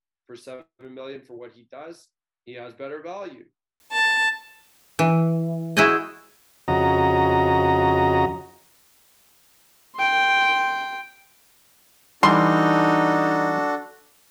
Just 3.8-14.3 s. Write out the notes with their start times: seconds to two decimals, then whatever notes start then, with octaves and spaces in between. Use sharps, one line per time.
3.94 A5
4.99 E3
5.77 E4 F#4 G#4 C5 D#5
6.68 F2 C#3 F#4 D#5 A#5
9.96 G5 C6
12.23 E3 G3 D4 D#4 F#4 A4 C6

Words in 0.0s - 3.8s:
for seven million for what he does? He has better value.